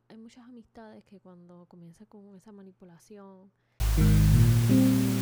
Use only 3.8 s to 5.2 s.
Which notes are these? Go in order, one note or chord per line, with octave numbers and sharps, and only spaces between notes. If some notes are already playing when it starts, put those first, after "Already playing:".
Already playing: G#1
G#2 D#3
A#2
G3 C4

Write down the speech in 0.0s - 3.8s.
Hay muchas amistades que cuando comienza con esa manipulación